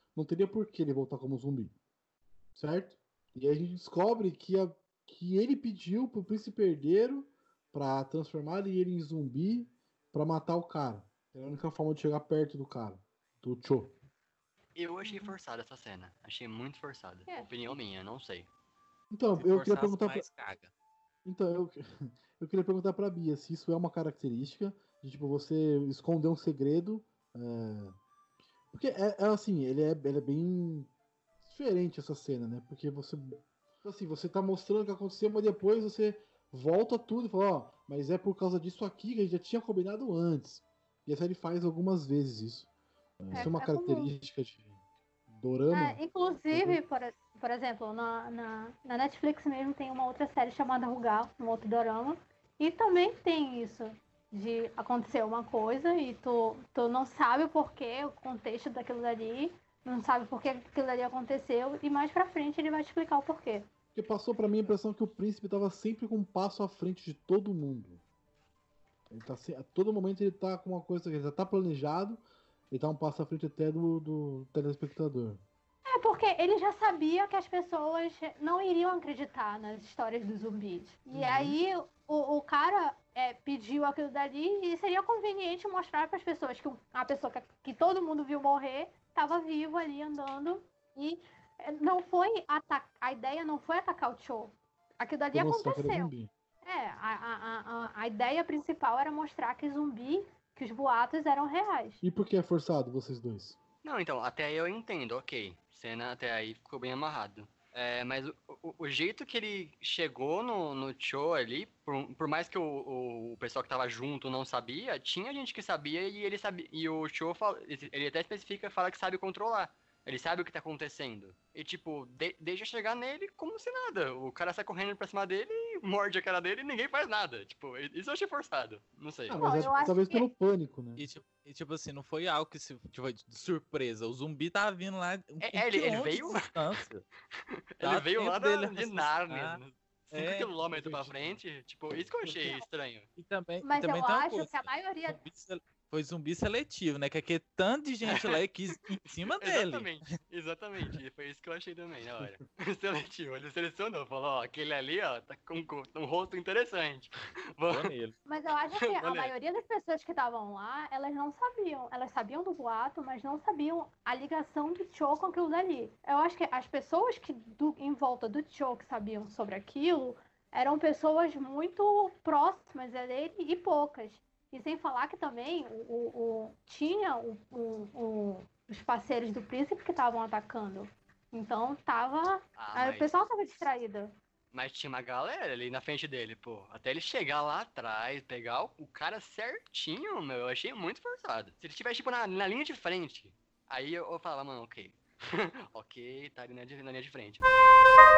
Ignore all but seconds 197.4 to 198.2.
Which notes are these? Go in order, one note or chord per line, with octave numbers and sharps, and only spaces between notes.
C5
C5
D#5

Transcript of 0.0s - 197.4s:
Não teria por que ele voltar como zumbi. Certo? E aí a gente descobre que, a- que ele pediu pro príncipe herdeiro pra transformar ele em zumbi pra matar o cara. Era a única forma de chegar perto do cara, do Cho. Eu achei forçada essa cena. Achei muito forçada. É. Opinião minha, não sei. Então, Se eu queria perguntar pra, caga. Então, eu, eu queria perguntar pra Bia se isso é uma característica de, tipo, você esconder um segredo. é, Porque, é, é assim, ele é, ele é bem diferente essa cena, né? Porque você, assim, você tá mostrando o que aconteceu, mas depois você volta tudo e fala, ó, mas é por causa disso aqui que a gente já tinha combinado antes. E a série faz algumas vezes isso. É, Isso é uma é comum. característica de dorama. É, inclusive, por, por exemplo, na, na, na Netflix mesmo tem uma outra série chamada Rugal, um outro dorama. E também tem isso, de acontecer uma coisa e tu, tu não sabe o porquê, o contexto daquilo dali, não sabe por que aquilo dali aconteceu, e mais pra frente ele vai te explicar o porquê. Porque passou pra mim a impressão que o príncipe tava sempre com um passo à frente de todo mundo. Ele tá a todo momento ele tá com uma coisa, ele já tá planejado, ele tá um passo à frente até do, do telespectador. É porque ele já sabia que as pessoas não iriam acreditar nas histórias dos zumbis. E Uhum. aí o, o cara é, pediu aquilo dali e seria conveniente mostrar para as pessoas que a pessoa que, que todo mundo viu morrer estava vivo ali andando. E é, não foi atacar. A ideia não foi atacar o show. Aquilo dali aconteceu. É, a, a, a, a- a ideia principal era mostrar que zumbi, que os boatos eram reais. E por que é forçado, vocês dois? Não, então, até aí eu entendo, ok. Cena até aí ficou bem amarrado. É, mas o, o- o jeito que ele chegou no, no show ali, por, por mais que o, o, pessoal que tava junto não sabia, tinha gente que sabia e ele sabia. E o show fala- ele até especifica fala que sabe controlar. Ele sabe o que tá acontecendo. E tipo, de- deixa chegar nele como se nada. O cara sai correndo pra cima dele e morde a cara dele e ninguém faz nada. Tipo, isso eu achei forçado. Não sei. Ah, Não, mas talvez que- pelo pânico, né? E tipo, e, tipo assim, não foi algo que se, tipo, de surpresa. O zumbi tava vindo lá. É, um ele- ele veio- distância. Ele veio lá dele da, de raciocinar. Nárnia. 5 É, quilômetros pra frente. Tipo, isso que eu achei estranho. E também, e Mas também eu acho coisa, que a maioria. Foi zumbi seletivo, né? Que aquele tanto de gente lá quis ir em cima dele. Exatamente, exatamente. E Foi isso que eu achei também na hora. Seletivo, ele selecionou, falou, ó, aquele ali, ó, tá com, com um rosto interessante. Vou Vamos- nele. Mas eu acho que a Olha. maioria das pessoas que estavam lá, elas não sabiam. Elas sabiam do boato, mas não sabiam a ligação do Cho com aquilo dali. Eu acho que as pessoas que do- em volta do Cho que sabiam sobre aquilo eram pessoas muito próximas a dele e poucas. E sem falar que também o, o- o- tinha o- o- os parceiros do príncipe que estavam atacando. Então tava. Ah, mas, O pessoal tava distraído. mas tinha uma galera ali na frente dele, pô. Até ele chegar lá atrás, pegar o, cara certinho, meu, eu achei muito forçado. Se ele tivesse, tipo, na, na linha de frente, aí eu, eu falava, mano, ok. ok, tá ali na, na linha de frente.